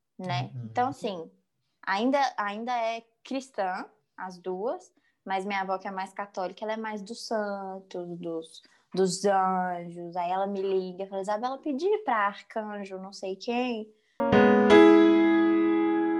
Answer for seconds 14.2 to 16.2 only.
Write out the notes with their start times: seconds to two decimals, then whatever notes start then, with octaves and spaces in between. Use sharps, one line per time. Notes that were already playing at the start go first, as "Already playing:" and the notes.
Already playing: A#3 C#4
14.32 G#3 B3
14.70 E4 G#4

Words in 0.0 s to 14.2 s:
né? Uhum. Então, assim, ainda, ainda é cristã, as duas, mas minha avó, que é mais católica, ela é mais dos santos, dos, dos anjos. Aí ela me liga, fala, Isabela, pedi pra arcanjo, não sei quem,